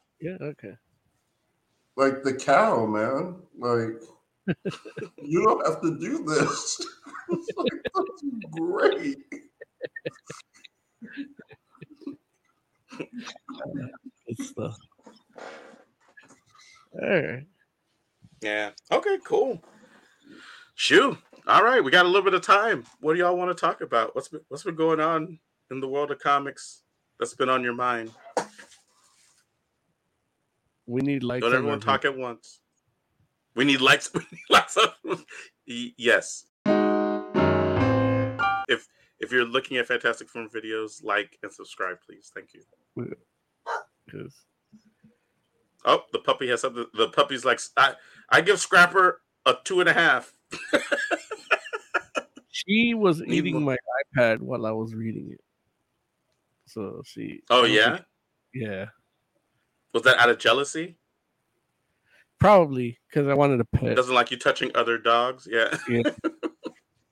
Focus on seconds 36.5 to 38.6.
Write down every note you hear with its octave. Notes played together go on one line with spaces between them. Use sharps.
G#3 D#4 F#4
F#2 D#3 F#3 G#3
A1 C4
G5 D6 F6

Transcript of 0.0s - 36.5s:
yeah? Okay. like the cow, man. Like you don't have to do this. Like, that's great. Good stuff. All right. Yeah. Okay, cool. Shoo. All right, we got a little bit of time. What do y'all want to talk about? What's been, what's been going on in the world of comics that's been on your mind? We need likes. Don't everyone talk at once. We need likes. We need likes. yes.